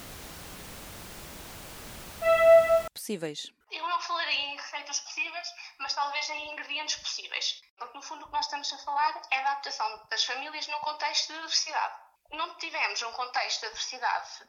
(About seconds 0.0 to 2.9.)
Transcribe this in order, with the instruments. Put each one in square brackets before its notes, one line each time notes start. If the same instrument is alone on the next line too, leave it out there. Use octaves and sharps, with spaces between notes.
[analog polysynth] E5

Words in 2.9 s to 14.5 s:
possíveis? Eu não falarei em receitas possíveis, mas talvez em ingredientes possíveis. Porque, no fundo, o que nós estamos a falar é a adaptação das famílias num contexto de diversidade. Não tivemos um contexto de adversidade